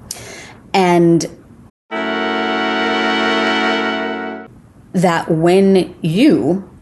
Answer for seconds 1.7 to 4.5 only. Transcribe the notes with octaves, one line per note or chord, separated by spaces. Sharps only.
F#2 A3 E4 A#4 F#5